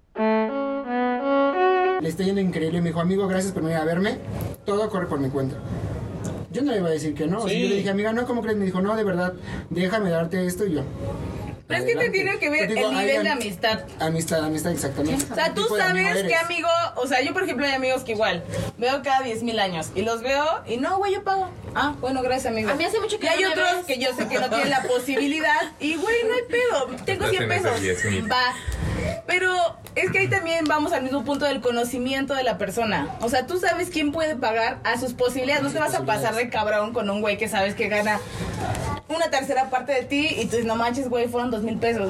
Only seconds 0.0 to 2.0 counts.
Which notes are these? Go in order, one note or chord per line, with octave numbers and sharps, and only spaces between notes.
A3
C#4
B3
C#4
F#4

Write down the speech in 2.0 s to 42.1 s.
le está yendo increíble. Y me dijo, amigo, gracias por venir a verme. Todo corre por mi cuenta. Yo no le iba a decir que no. O sea, Sí. yo le dije, amiga, no, ¿cómo crees? Me dijo, no, de verdad, déjame darte esto y yo. Pero es que te tiene que ver digo, el nivel de am- amistad. Amistad, amistad, exactamente. O sea, tú amigo sabes qué amigo, o sea, yo por ejemplo hay amigos que igual veo cada 10 mil años y los veo y no, güey, yo pago. Ah, bueno, gracias, amigo. A mí hace mucho que Y hay otros ves. que yo sé que no tienen la posibilidad y, güey, no hay pedo, tengo 100 Hacen esos pesos. 10,000. Va. Pero es que ahí también vamos al mismo punto del conocimiento de la persona. O sea, tú sabes quién puede pagar a sus posibilidades. No te vas a pasar de cabrón con un güey que sabes que gana una tercera parte de ti y tú dices, no manches, güey, fueron dos mil pesos.